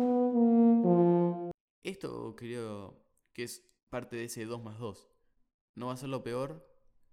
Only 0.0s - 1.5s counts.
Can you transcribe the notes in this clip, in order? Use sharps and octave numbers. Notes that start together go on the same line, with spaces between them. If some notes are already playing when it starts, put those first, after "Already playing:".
Already playing: B3
A#3
F3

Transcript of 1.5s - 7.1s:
Esto creo que es parte de ese 2 más 2. No va a ser lo peor,